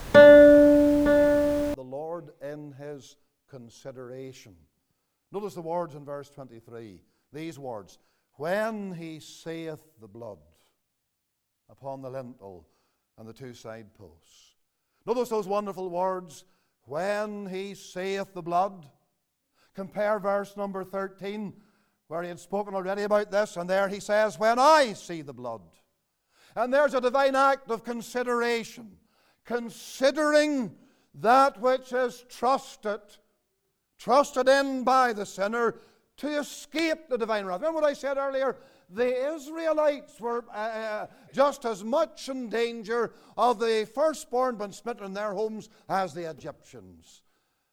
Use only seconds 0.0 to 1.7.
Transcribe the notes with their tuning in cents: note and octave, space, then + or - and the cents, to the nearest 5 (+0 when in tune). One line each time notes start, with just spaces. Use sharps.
D4 -10
D4 -10